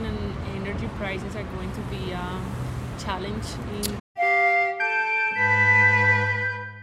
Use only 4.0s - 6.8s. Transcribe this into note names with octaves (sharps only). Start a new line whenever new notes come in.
G4 F5
A4 A5 G6 D7
G#2 B4 B6